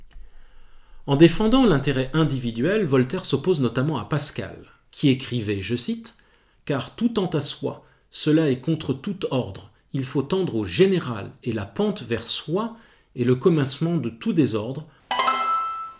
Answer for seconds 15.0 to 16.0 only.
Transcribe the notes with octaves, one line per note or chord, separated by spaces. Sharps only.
B5
C6
E6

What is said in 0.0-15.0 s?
En défendant l'intérêt individuel, Voltaire s'oppose notamment à Pascal, qui écrivait, je cite, Car tout tend à soi, cela est contre tout ordre, il faut tendre au général, et la pente vers soi est le commencement de tout désordre,